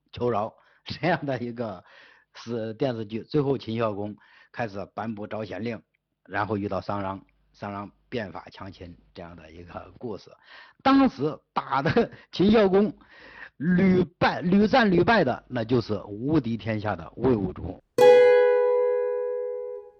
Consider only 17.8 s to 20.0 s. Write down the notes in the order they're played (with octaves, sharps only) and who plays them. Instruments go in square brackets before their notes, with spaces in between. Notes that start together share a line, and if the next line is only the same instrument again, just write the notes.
[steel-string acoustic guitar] G#4 B4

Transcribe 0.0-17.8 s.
求饶这样的一个。是电视剧，最后秦孝公开始颁布招贤令，然后遇到商鞅，商鞅变法强秦这样的一个故事。当时打的 秦孝公屡败屡战屡败的，那就是无敌天下的魏武卒。